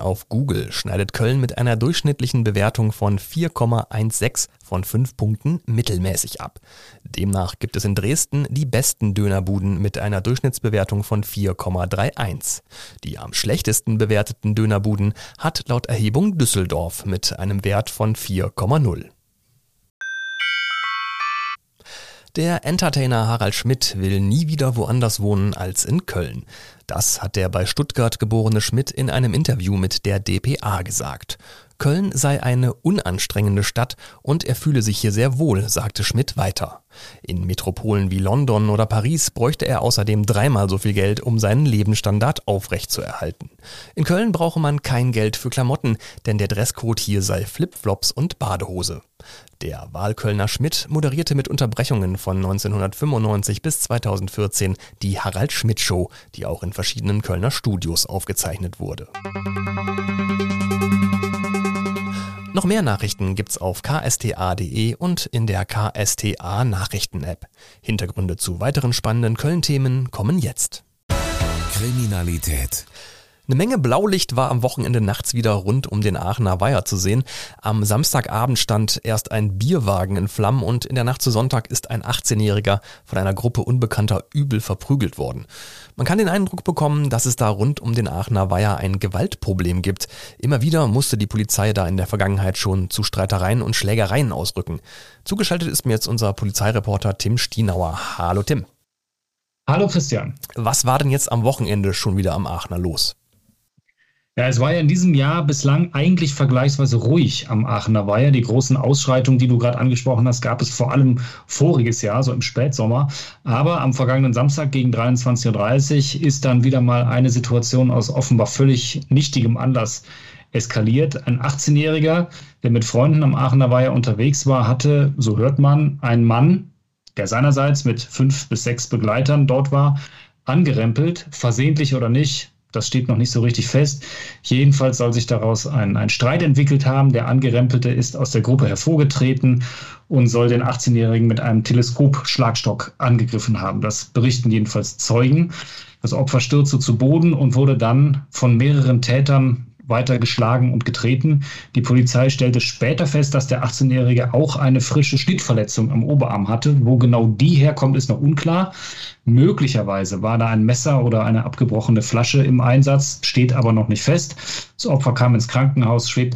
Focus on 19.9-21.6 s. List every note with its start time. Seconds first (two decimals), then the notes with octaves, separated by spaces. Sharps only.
20.01 G6
20.40 F6 G6 B6 C#7 D7 F#7
20.71 E6 C#7
20.83 C#6 B6
21.20 D6 A6 D7 D#7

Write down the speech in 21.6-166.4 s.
Der Entertainer Harald Schmidt will nie wieder woanders wohnen als in Köln. Das hat der bei Stuttgart geborene Schmidt in einem Interview mit der dpa gesagt. Köln sei eine unanstrengende Stadt und er fühle sich hier sehr wohl, sagte Schmidt weiter. In Metropolen wie London oder Paris bräuchte er außerdem dreimal so viel Geld, um seinen Lebensstandard aufrechtzuerhalten. In Köln brauche man kein Geld für Klamotten, denn der Dresscode hier sei Flipflops und Badehose. Der Wahlkölner Schmidt moderierte mit Unterbrechungen von 1995 bis 2014 die Harald Schmidt Show, die auch in verschiedenen Kölner Studios aufgezeichnet wurde. Noch mehr Nachrichten gibt's auf ksta.de und in der KSTA Nachrichten-App. Hintergründe zu weiteren spannenden Köln-Themen kommen jetzt. Kriminalität. Eine Menge Blaulicht war am Wochenende nachts wieder rund um den Aachener Weiher zu sehen. Am Samstagabend stand erst ein Bierwagen in Flammen und in der Nacht zu Sonntag ist ein 18-Jähriger von einer Gruppe Unbekannter übel verprügelt worden. Man kann den Eindruck bekommen, dass es da rund um den Aachener Weiher ein Gewaltproblem gibt. Immer wieder musste die Polizei da in der Vergangenheit schon zu Streitereien und Schlägereien ausrücken. Zugeschaltet ist mir jetzt unser Polizeireporter Tim Stienauer. Hallo Tim. Hallo Christian. Was war denn jetzt am Wochenende schon wieder am Aachener los? Ja, es war ja in diesem Jahr bislang eigentlich vergleichsweise ruhig am Aachener Weiher. Die großen Ausschreitungen, die du gerade angesprochen hast, gab es vor allem voriges Jahr, so im Spätsommer. Aber am vergangenen Samstag gegen 23.30 Uhr ist dann wieder mal eine Situation aus offenbar völlig nichtigem Anlass eskaliert. Ein 18-Jähriger, der mit Freunden am Aachener Weiher unterwegs war, hatte, so hört man, einen Mann, der seinerseits mit fünf bis sechs Begleitern dort war, angerempelt, versehentlich oder nicht, das steht noch nicht so richtig fest. Jedenfalls soll sich daraus ein, ein Streit entwickelt haben. Der Angerempelte ist aus der Gruppe hervorgetreten und soll den 18-Jährigen mit einem Teleskopschlagstock angegriffen haben. Das berichten jedenfalls Zeugen. Das Opfer stürzte zu Boden und wurde dann von mehreren Tätern weiter geschlagen und getreten. Die Polizei stellte später fest, dass der 18-Jährige auch eine frische Schnittverletzung am Oberarm hatte. Wo genau die herkommt, ist noch unklar. Möglicherweise war da ein Messer oder eine abgebrochene Flasche im Einsatz, steht aber noch nicht fest. Das Opfer kam ins Krankenhaus, schwebt